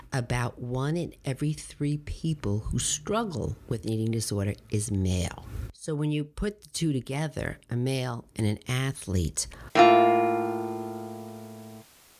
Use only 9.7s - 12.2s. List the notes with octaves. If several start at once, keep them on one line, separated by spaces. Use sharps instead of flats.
A2 A#3 F4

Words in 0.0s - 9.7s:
about one in every three people who struggle with eating disorder is male. So when you put the two together, a male and an athlete,